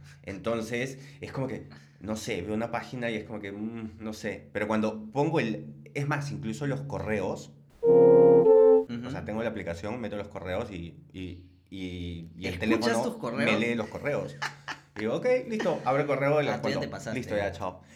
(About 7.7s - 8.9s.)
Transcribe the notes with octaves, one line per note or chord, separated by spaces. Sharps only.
C#3 F3 C4 A#4
C4 A4